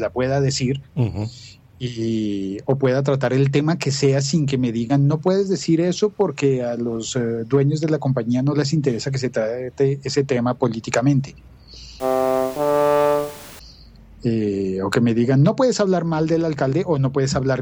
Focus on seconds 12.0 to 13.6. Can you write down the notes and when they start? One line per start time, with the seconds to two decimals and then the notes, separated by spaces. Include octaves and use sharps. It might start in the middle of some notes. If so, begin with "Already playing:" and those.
Already playing: C3
12.57 D3